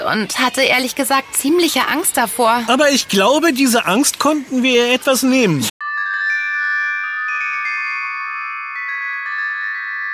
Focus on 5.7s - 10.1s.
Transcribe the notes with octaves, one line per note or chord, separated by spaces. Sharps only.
D6 A6
G#6
G6
A6
F#6 D7
F#6
F#6
D#6
D6 D#7
C#7
D6 C#7
C7
C#6
C#6
E6
E6
D6 B6
G#6
F#6
G#6
D6 A6
G#6
G6 A6
A#6
G6 B6